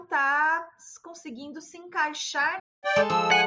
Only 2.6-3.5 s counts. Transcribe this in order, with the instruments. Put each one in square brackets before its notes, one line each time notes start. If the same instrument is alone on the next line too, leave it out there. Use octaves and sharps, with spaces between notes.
[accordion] D5 G5
[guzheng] G#3 A4
[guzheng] F3 [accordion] E6
[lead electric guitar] F#5 [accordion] G#5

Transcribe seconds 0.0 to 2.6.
está conseguindo se encaixar